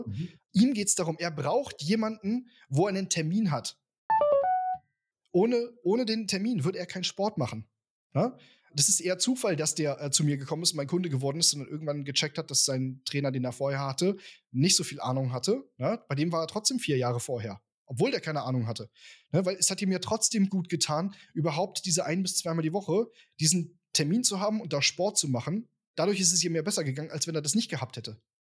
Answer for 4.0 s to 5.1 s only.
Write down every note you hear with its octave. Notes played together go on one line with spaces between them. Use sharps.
A5
D5
C#5
F#5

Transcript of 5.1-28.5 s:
Ohne, ohne den Termin würde er keinen Sport machen. Ja? Das ist eher Zufall, dass der äh, zu mir gekommen ist, mein Kunde geworden ist und dann irgendwann gecheckt hat, dass sein Trainer, den er vorher hatte, nicht so viel Ahnung hatte. Ja? Bei dem war er trotzdem vier Jahre vorher obwohl der keine Ahnung hatte. Ne, weil es hat ihm ja trotzdem gut getan, überhaupt diese ein bis zweimal die Woche diesen Termin zu haben und da Sport zu machen, dadurch ist es ihm mehr besser gegangen, als wenn er das nicht gehabt hätte.